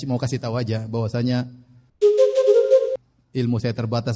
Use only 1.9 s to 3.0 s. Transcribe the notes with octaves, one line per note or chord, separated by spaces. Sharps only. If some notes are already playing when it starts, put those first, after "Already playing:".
G#4
C5
C5
G#4
A#4
C5